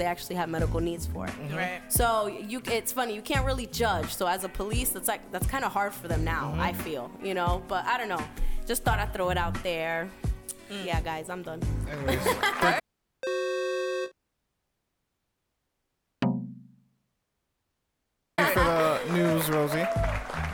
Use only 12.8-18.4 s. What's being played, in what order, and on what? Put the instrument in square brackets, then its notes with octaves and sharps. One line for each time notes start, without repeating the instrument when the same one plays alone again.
[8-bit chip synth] F#4 C5
[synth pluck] C3 F#3 G#3 A#3 B3